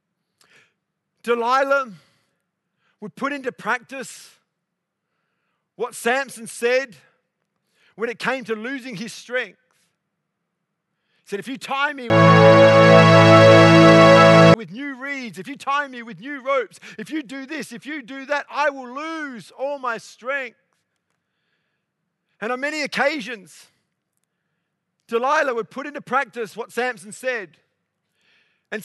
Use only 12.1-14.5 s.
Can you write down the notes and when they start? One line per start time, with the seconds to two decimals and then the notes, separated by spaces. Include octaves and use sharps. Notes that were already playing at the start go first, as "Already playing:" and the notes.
Already playing: A2 E3 C#5
12.78 E5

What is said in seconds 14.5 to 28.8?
with new reeds, if you tie me with new ropes, if you do this, if you do that, I will lose all my strength. And on many occasions, Delilah would put into practice what Samson said and